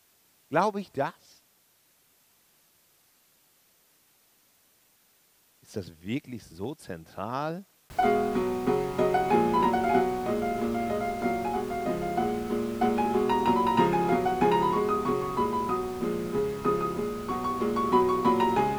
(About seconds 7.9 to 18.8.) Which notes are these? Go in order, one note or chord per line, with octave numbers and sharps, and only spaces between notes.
F#5
B2 G#3 F5
B2 F#3
C#3 F#3
C#3 F#3 D#5
F#5
A#2 F3 G#3 G#5
B5
A#2 F#3 A#5
F#5
F5
G#5
B2 F#3 F#5
A#2 G#3 D#5
F5
A#2 G#3
F5
A#2 G#3 D#5
F5
F5
A#2 F#3 F5
G#5
B2 G#3 F#5
F5
C#3 F3 G#3 D#5
F5
A#2 G#3 F#5
A#2 G#3
A#2 G#3 F#5
G#5
B2 G#3
A#5
A#2 F#3 A#5
B5
A#5
C#3 F3 G#3 A#5
G#5
B2 F#3 F5
F#5
C#3 F3 G#3 G#5
A#5
B5
B2 G#3 C#6
D#6
C#3 F#3 C#6
C#6
A#2 G#3 B5
B5
B2 F#3 D#6
A#2 F3 G#3
C#3 G#3
C#3 F3 G#3 D#6
D#6
A#2 G#3
B2 F#3 C#6
C#6
A#2 G#3
C#6
B2 F#3 B5
C#6
A#2 F#3 B5
A#5
C#3 G#3 G#5